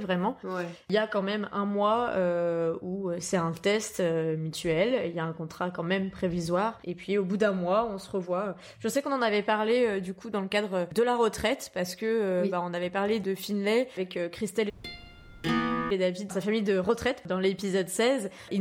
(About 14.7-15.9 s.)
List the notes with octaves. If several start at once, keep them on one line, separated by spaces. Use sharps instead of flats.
F5
E3 A#3 B3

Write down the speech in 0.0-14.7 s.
vraiment, il y a quand même un mois où c'est un test mutuel. Il y a un contrat quand même prévisoire. Et puis au bout d'un mois, on se revoit. Je sais qu'on en avait parlé du coup dans le cadre de la retraite parce que bah, on avait parlé de Finlay avec Christelle